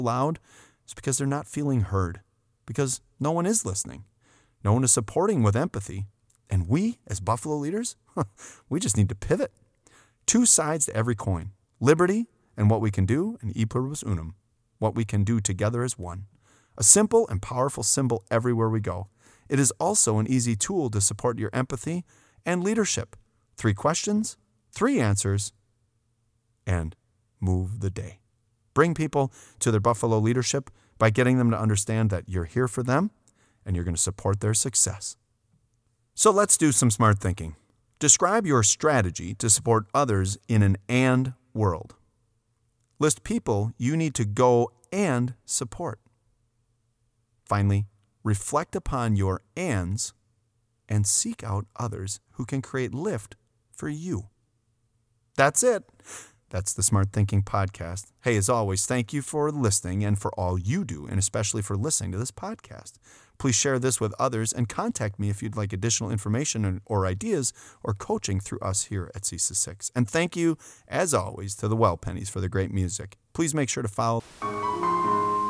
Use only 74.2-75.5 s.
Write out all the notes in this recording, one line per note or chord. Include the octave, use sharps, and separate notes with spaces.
G#2 C#6
B5
F3
C6
G#2